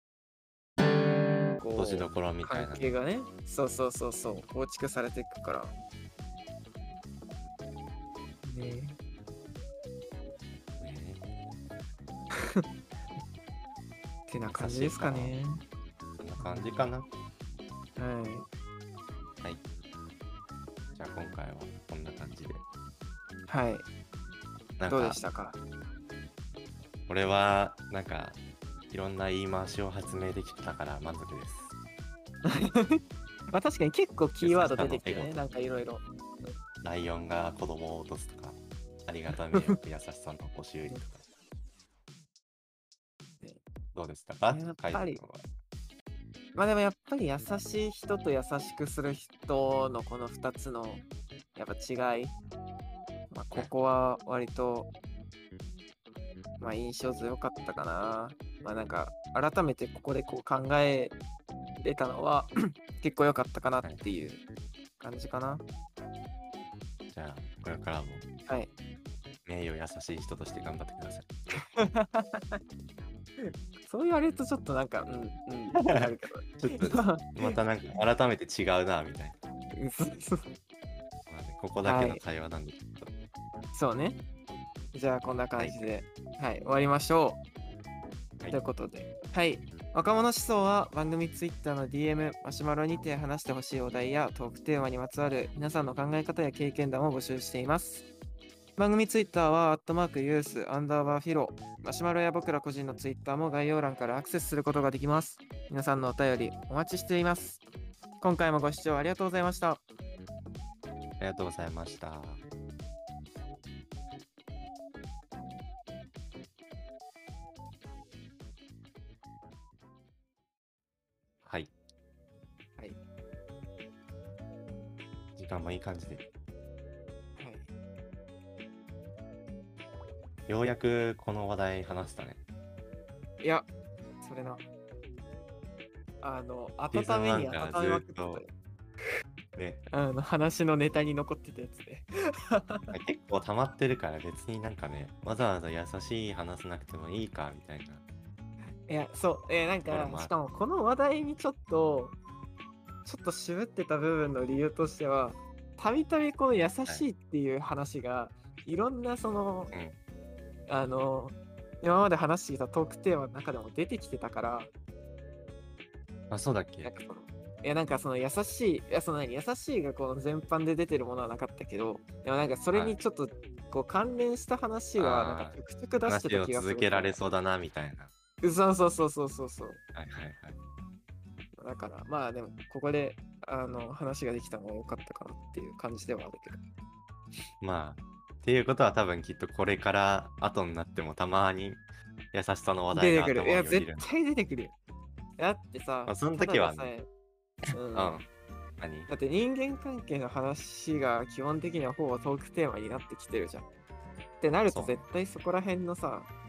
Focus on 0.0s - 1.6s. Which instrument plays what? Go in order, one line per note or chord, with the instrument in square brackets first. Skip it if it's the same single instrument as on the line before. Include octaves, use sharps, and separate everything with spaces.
[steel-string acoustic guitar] D3 D#3 G3 B3 C#4 D4